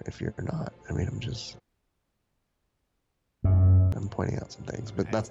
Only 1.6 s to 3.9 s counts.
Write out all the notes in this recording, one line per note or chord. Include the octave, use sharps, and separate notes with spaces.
F#2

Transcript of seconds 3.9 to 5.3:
I'm pointing out some things, but that's